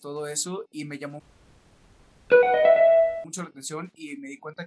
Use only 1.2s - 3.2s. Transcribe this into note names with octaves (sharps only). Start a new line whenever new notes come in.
B4
F#5
D#5
E5
E5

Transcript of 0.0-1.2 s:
todo eso, y me llamó